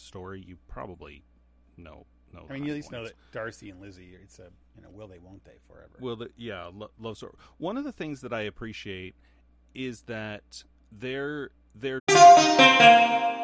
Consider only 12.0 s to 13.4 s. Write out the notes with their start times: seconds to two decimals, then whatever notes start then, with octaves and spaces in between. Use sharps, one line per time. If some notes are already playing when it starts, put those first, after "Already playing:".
12.08 G4
12.15 F4
12.37 D#4
12.59 C4
12.80 A#3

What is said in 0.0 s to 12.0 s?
story, you probably know know. I mean, you at least know that Darcy and Lizzie, it's a you know, will they, won't they, forever. Will the, yeah, lo- love story. One of the things that I appreciate is that their their